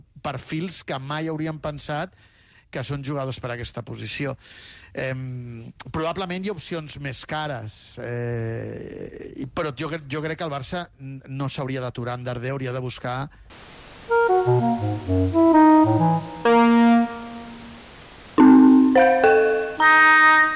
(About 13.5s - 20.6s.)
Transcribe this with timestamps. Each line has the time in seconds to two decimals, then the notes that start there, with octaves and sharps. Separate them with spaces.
14.10 A#4
14.29 F#4
14.47 B2
14.60 A#3
14.79 G#2
15.05 F#2
15.32 E4
15.53 D#4
15.86 A2
15.99 E3
16.45 A#3
18.38 C4 D#4
18.95 C5 F5 G6
19.24 A4 G5
19.80 D#4 A#5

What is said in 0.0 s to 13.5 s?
perfils que mai hauríem pensat que són jugadors per a aquesta posició. Eh, probablement hi ha opcions més cares, eh, però jo, jo crec que el Barça no s'hauria d'aturar en Darder, hauria de buscar